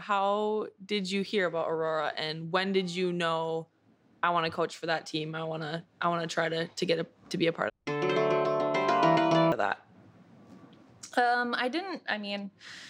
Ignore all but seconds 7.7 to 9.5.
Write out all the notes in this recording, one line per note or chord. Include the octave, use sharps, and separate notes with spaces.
D3 A4
F#3
C5
A3
F#3
A3
D3
G3 C5
A#3 B4
E3 A#4
E3 B4
E3 D5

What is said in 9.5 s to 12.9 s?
of that. Um, I didn't. I mean,